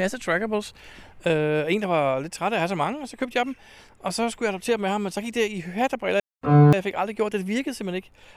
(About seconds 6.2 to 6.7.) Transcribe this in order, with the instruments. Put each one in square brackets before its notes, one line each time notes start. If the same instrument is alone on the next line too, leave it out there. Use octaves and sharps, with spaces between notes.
[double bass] D3